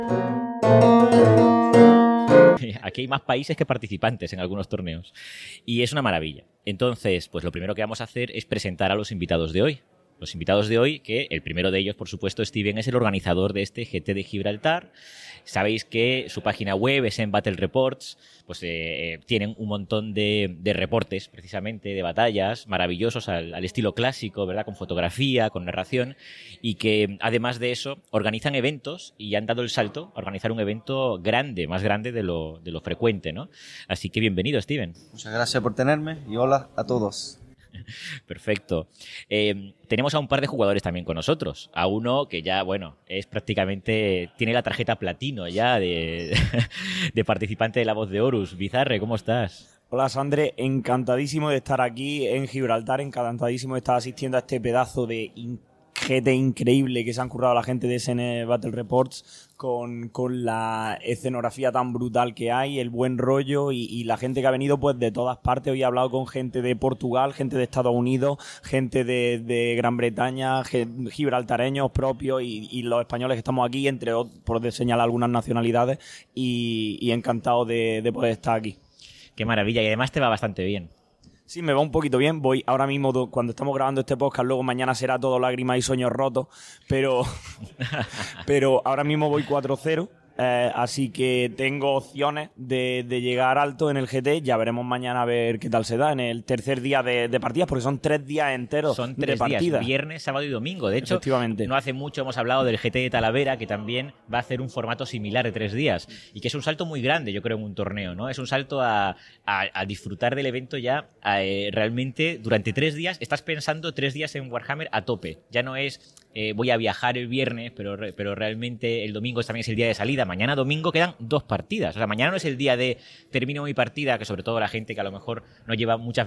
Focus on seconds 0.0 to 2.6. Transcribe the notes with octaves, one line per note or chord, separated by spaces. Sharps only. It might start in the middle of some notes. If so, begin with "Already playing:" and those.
Already playing: A#3
B2 F#3
A#2 F3 G#3 A3
A#3
B3
A#3
A2 E3 G#3
A3
A#3
D3 F#3 A#3
D3 F3 G#3